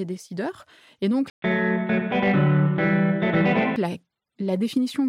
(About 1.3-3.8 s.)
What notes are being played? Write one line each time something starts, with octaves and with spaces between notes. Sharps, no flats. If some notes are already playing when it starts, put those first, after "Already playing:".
F#3 A3
F#3 A3
G3 B3
G3 B3
D3 F#3
E3 G3
F#3 A3
E3 G3
G3 B3
A3 C4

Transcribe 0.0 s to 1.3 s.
décideurs. Et donc